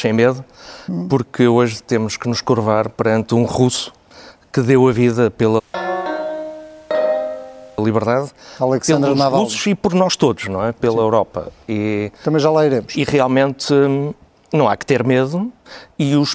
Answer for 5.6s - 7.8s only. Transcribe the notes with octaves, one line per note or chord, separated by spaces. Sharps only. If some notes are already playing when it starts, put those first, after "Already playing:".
F#3 F4 F#4
D#4
C4 D#5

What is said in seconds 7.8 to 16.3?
liberdade, Alexandre pelos Naval. russos e por nós todos, não é? Pela Europa. E, Também já lá iremos. e realmente hum, não há que ter medo e os